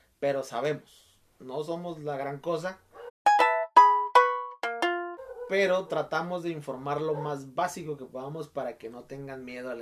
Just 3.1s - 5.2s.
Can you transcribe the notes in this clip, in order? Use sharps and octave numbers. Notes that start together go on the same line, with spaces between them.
G#5
B4 E5 A5
G#4 B5
B4 B5 C#6
A#3
F4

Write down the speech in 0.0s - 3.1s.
pero sabemos. No somos la gran cosa,